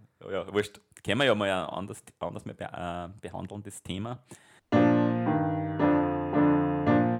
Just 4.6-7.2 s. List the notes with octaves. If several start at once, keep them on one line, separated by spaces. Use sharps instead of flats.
A#2 F3 D4
G2 D#3
F2 D3 F3 D4
F2 D3 F3 D4
A#2 F3 D4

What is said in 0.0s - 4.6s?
ja, wurscht, können wir ja mal anders, anders mal be äh, behandeln, das Thema.